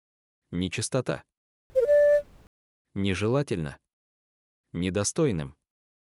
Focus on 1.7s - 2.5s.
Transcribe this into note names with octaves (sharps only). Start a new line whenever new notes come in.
C5
A#4
D5